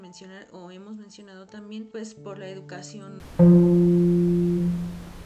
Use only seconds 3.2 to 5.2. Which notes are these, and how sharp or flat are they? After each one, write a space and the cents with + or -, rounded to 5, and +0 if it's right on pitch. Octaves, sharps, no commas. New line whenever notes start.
F3 -5